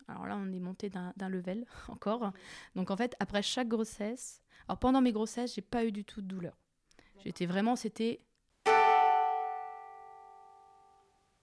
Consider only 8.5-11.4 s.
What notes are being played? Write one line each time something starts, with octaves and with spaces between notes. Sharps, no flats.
G4 A4 E5 F#5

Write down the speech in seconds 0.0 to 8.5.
Alors là, on est monté d'un level encore. Donc en fait, après chaque grossesse, alors pendant mes grossesses, j'ai pas eu du tout de douleur. J'étais vraiment, c'était